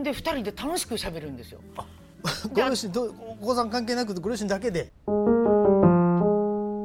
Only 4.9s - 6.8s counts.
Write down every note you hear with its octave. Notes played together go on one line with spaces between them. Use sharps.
G#3
A#3
G#3
G3
F3
G#3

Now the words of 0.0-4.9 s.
で2人で楽しく喋るんですよ。ご両親どうお子さん関係なくご両親だけで？